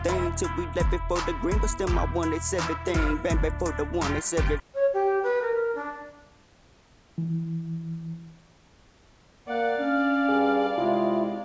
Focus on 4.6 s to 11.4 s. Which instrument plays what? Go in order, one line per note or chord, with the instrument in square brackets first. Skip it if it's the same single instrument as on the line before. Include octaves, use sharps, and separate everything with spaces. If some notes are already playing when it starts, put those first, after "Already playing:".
[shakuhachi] C#5
G4
B4
A#4
D4
[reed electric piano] E3
[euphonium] A#3 [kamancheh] D5 F5 [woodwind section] F#5
[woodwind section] C#4 F6 [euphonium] D4
[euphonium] G2 [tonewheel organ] G#4
[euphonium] C3 [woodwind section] G#3 [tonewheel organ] E4 F4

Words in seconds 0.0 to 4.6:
thing till we left it for the green, but still my one, they seven thing. Bang back for the one, they seven